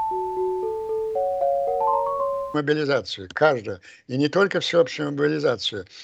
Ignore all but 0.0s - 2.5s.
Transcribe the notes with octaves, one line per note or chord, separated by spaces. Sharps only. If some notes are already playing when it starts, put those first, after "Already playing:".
Already playing: A5
F#4
F#4
A4
A4
C#5 F#5
C#5 F5
A#4 F#5
A5
C6
C#5 A#5
C#6
C#5 C6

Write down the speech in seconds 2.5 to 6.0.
мобилизацию, каждую. И не только всеобщую мобилизацию,